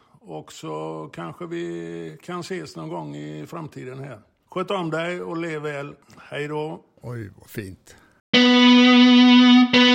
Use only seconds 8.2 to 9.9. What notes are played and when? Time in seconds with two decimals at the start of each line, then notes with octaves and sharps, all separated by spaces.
8.34 B3
9.74 B3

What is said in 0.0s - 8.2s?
Och så kanske vi kan ses någon gång i framtiden här. Sköt om dig och lev väl. Hej då. Oj, vad fint.